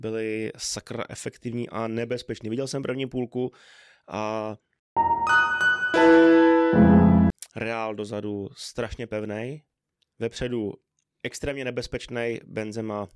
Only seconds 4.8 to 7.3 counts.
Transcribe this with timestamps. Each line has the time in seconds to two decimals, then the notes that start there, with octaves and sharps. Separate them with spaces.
4.97 A#5
5.27 D#6 F#6
5.61 F#6
5.94 E4 B4 A5
6.73 F2 C#3 G#3